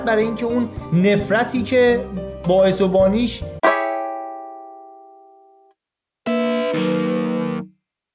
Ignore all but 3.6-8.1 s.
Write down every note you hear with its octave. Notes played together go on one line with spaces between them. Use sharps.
E4 G4 G#4 C#5 E5
A#3 D4 B4 E5
D#2 F#3 A#3 D#4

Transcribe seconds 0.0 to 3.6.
برای اینکه اون نفرتی که باعث و بانیش